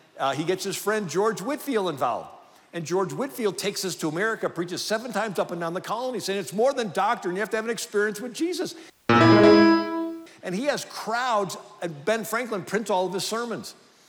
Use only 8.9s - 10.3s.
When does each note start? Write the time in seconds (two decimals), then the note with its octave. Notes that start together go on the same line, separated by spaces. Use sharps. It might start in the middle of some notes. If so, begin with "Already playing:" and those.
9.09 A#2
9.21 E4
9.32 G#3
9.43 E4